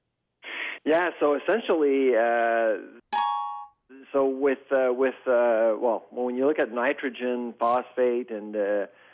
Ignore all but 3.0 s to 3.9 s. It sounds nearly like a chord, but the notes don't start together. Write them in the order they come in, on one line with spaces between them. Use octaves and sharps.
G#5 A#5 C#6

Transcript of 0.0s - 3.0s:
Yeah, so essentially, uh,